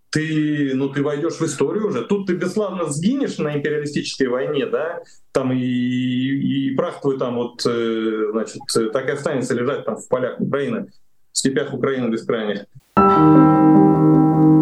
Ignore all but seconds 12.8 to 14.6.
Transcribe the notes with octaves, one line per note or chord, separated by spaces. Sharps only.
G3 E6
D#3
C4
D#3
G3
D#3
C4
D#3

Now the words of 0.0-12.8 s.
ты, ну, ты войдешь в историю уже. Тут ты бесславно сгинешь на империалистической войне, да, там и, и прах твой там вот, э, значит, так и останется лежать там в полях Украины, в степях Украины бескрайних.